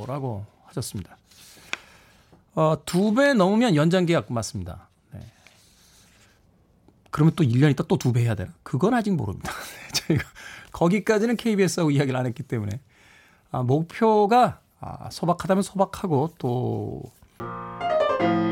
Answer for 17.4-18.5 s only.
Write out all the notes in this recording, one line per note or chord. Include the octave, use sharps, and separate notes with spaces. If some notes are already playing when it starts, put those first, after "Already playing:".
Already playing: A#2 F3
F5
D#5
D5
C5
A2 F3 F5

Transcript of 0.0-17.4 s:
라고 하셨습니다. 어, 두 배 넘으면 연장 계약 맞습니다. 그러면 또 1년 있다 또 두 배 해야 되나? 그건 아직 모릅니다. 저희가 거기까지는 KBS하고 이야기를 안 했기 때문에 아, 목표가 아, 소박하다면 소박하고 또